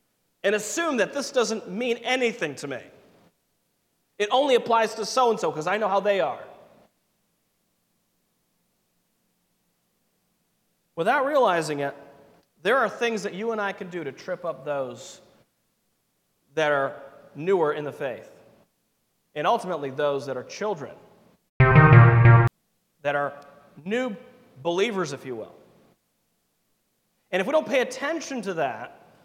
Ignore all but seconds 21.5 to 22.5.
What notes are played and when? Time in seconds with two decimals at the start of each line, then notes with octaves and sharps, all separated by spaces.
21.60 C3
21.75 D#3
21.92 A#2
22.25 A#2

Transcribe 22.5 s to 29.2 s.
that are new believers, if you will. And if we don't pay attention to that,